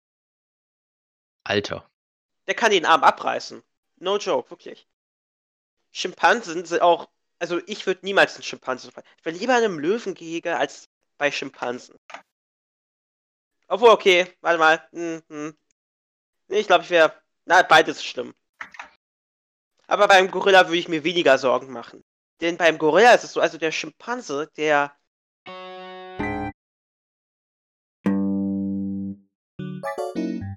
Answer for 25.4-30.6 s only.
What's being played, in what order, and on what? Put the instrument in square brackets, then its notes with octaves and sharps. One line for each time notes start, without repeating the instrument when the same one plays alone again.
[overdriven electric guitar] F#4 C#5
[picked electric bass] D1 D4 [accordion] G#2 G5 [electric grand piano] G#3 B6
[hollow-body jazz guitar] G2
[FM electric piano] D3 F#3
C#5 E5 G#5 D6 A6 B6
F#4 A4 C#5 D5 F5
F#3 A#3 C#4 D#4 E4
G2